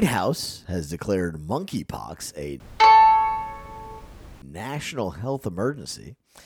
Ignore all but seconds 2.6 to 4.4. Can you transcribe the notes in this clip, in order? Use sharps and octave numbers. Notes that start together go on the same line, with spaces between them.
A4 C#5